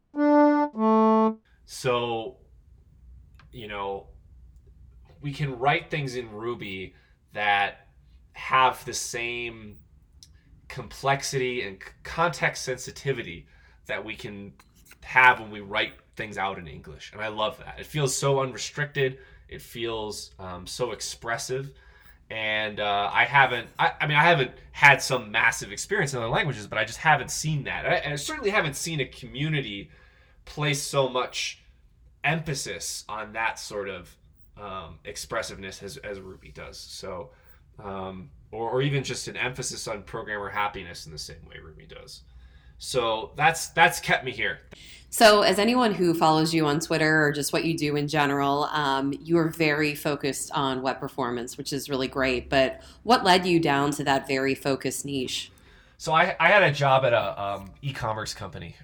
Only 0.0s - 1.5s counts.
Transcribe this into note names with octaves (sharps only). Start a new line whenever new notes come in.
D4
A3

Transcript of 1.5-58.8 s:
So, you know, we can write things in Ruby that have the same complexity and context sensitivity that we can have when we write things out in English. And I love that. It feels so unrestricted. It feels um, so expressive. And uh, I haven't, I, I, mean, I haven't had some massive experience in other languages, but I just haven't seen that. I, I certainly haven't seen a community place so much emphasis on that sort of um, expressiveness as, as Ruby does. So, um, or, or even just an emphasis on programmer happiness in the same way Ruby does. So that's that's kept me here. So, as anyone who follows you on Twitter or just what you do in general, um, you are very focused on web performance, which is really great. But what led you down to that very focused niche? So, I, I had a job at a um, e-commerce company.